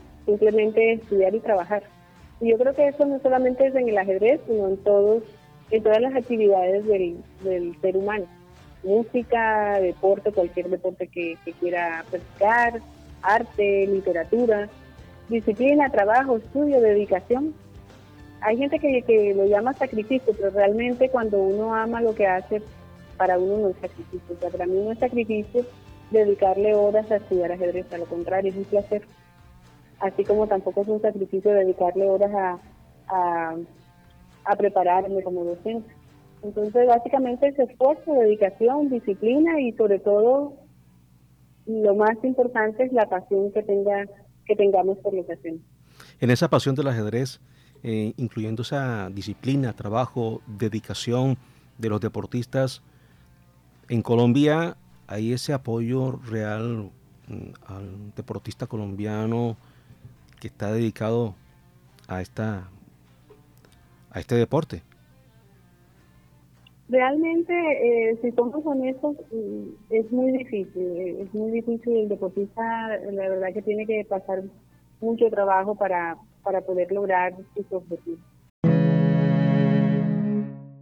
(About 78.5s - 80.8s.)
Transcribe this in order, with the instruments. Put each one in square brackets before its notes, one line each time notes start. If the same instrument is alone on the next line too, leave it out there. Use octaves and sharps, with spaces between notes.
[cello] C#3 [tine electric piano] E3 [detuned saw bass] G#3